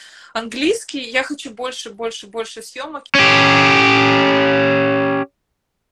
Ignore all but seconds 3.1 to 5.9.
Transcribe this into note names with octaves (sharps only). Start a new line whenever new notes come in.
C#4 G4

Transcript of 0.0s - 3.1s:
английский. Я хочу больше, больше, больше съемок.